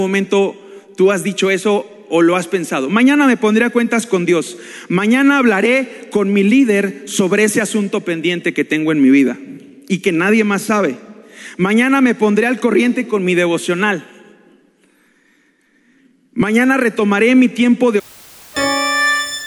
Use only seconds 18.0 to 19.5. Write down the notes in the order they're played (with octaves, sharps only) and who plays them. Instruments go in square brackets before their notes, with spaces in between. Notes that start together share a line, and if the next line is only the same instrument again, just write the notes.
[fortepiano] C#4 [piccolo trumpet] D5 [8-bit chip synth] A6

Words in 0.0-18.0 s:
momento tú has dicho eso o lo has pensado. Mañana me pondré a cuentas con Dios. Mañana hablaré con mi líder sobre ese asunto pendiente que tengo en mi vida y que nadie más sabe. Mañana me pondré al corriente con mi devocional. Mañana retomaré mi tiempo de